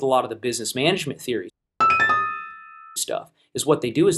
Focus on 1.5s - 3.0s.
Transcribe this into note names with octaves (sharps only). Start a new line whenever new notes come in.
E6
D#7
A6
D#6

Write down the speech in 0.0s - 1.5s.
a lot of the business management theory